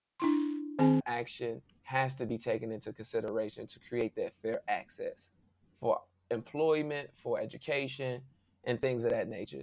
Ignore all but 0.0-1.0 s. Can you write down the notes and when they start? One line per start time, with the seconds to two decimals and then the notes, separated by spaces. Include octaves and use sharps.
0.20 D4 E4 C6
0.79 D#3 C4 G#4 G#5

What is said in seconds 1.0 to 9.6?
action has to be taken into consideration to create that fair access for employment, for education, and things of that nature.